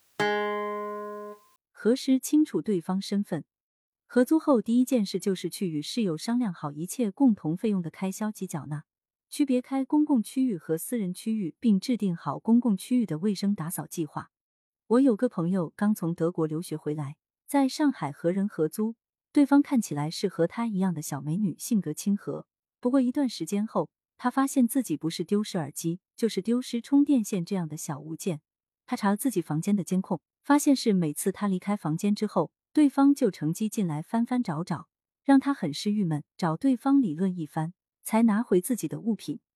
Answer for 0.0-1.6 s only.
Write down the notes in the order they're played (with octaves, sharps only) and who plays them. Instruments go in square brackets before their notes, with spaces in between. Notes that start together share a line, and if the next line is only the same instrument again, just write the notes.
[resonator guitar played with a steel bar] G#3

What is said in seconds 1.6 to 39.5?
核实清楚对方身份。合租后第一件事就是去与室友商量好一切共同费用的开销及缴纳，区别开公共区域和私人区域，并制定好公共区域的卫生打扫计划。我有个朋友刚从德国留学回来，在上海和人合租，对方看起来是和他一样的小美女，性格亲和。不过一段时间后，他发现自己不是丢失耳机，就是丢失充电线这样的小物件。他查了自己房间的监控，发现是每次他离开房间之后。对方就乘机进来翻翻找找，让他很是郁闷，找对方理论一番，才拿回自己的物品。